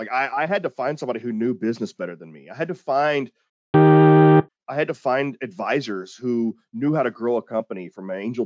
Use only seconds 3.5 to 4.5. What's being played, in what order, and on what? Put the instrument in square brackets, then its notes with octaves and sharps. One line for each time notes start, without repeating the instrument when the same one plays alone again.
[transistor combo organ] D#3 G4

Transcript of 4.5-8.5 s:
I had to find advisors who knew how to grow a company from an angel